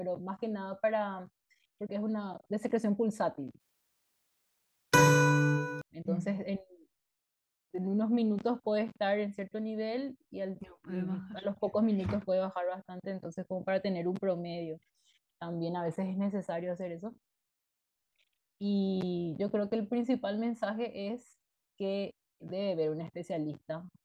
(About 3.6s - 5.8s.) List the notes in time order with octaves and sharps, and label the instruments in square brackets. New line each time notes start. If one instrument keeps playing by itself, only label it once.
[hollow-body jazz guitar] D3 [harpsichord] B4